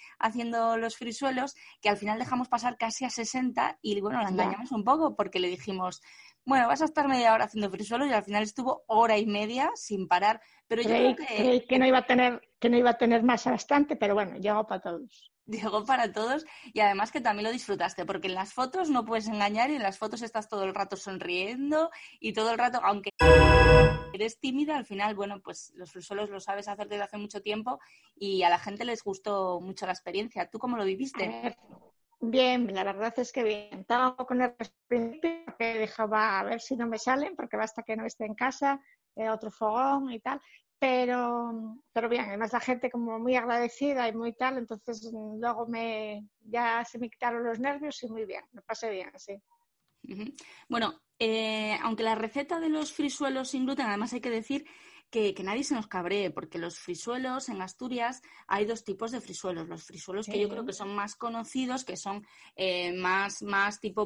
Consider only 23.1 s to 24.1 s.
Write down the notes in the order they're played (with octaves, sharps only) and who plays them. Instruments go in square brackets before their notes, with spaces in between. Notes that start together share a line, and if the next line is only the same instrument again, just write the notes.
[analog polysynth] A1 D2 D#3 B4 G#6 E7